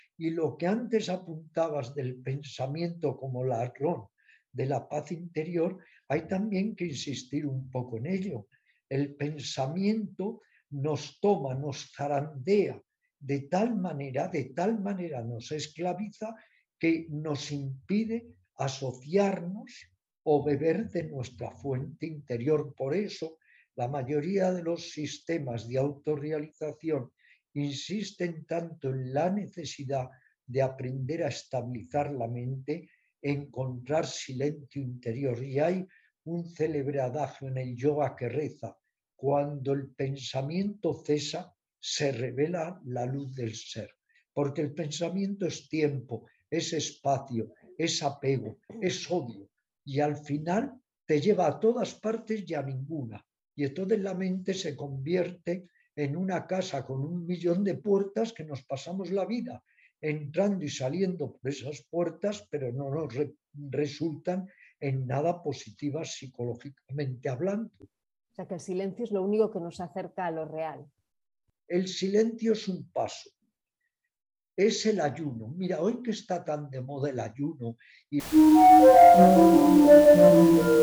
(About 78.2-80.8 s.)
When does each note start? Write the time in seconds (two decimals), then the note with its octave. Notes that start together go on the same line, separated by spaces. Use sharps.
78.33 D#4
78.55 F#5
78.81 C5
78.95 F5
79.16 F#3
79.35 E4
79.53 D4
79.68 D4
79.87 D5
80.14 F3
80.32 E4
80.57 A#4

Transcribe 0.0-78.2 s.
Y lo que antes apuntabas del pensamiento como ladrón de la paz interior, hay también que insistir un poco en ello. El pensamiento nos toma, nos zarandea de tal manera, de tal manera nos esclaviza que nos impide asociarnos o beber de nuestra fuente interior. Por eso, la mayoría de los sistemas de autorrealización insisten tanto en la necesidad de aprender a estabilizar la mente, encontrar silencio interior. Y hay un célebre adagio en el yoga que reza, cuando el pensamiento cesa, se revela la luz del ser. Porque el pensamiento es tiempo, es espacio, es apego, es odio. Y al final te lleva a todas partes y a ninguna. Y entonces la mente se convierte en una casa con un millón de puertas que nos pasamos la vida entrando y saliendo por esas puertas, pero no nos resultan en nada positivas psicológicamente hablando. O sea que el silencio es lo único que nos acerca a lo real. El silencio es un paso es el ayuno. Mira, hoy que está tan de moda el ayuno y